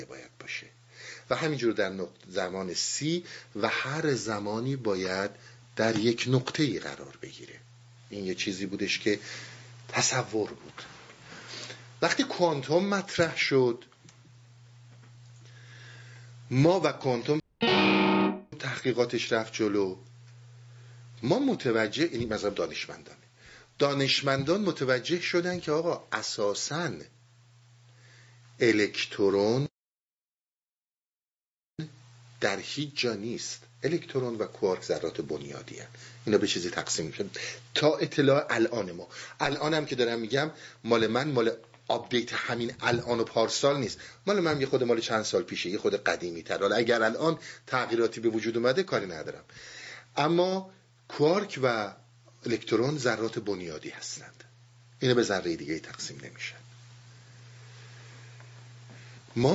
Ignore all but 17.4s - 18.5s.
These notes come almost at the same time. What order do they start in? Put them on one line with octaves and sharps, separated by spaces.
A#3 F#4 G3 D#4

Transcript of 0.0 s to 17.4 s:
باید باشه. و همینجور در زمان C و هر زمانی باید در یک نقطه ای قرار بگیره. این یه چیزی بودش که تصور بود. وقتی کوانتوم مطرح شد ما و کوانتوم